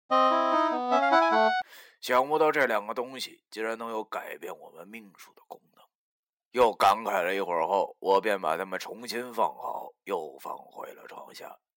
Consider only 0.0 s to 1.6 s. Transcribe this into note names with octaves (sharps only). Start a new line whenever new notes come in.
C4 D#5
E4
D#4
B3
C#4 E5
F5
E4 F#5
G#5
A3 F#5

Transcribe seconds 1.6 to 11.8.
想不到这两个东西竟然能有改变我们命数的功能。又感慨了一会儿后，我便把它们重新放好，又放回了床下，